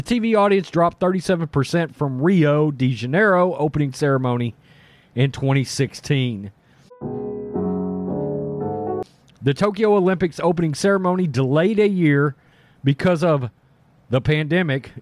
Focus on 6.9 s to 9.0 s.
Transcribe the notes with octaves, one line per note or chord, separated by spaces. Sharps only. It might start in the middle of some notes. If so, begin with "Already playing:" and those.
Already playing: B4
C#2 B2 G#3
F#2 C#3 F#3
D2 D3 G#3
G#2 G#3 A4
F#4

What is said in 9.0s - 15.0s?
The Tokyo Olympics opening ceremony delayed a year because of the pandemic